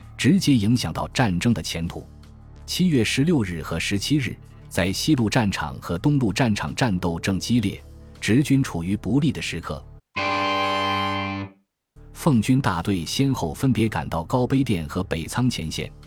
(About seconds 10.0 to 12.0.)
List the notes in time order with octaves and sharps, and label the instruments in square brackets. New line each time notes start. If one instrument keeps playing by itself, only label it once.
[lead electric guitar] G2 D4 [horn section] G#4 G5 C6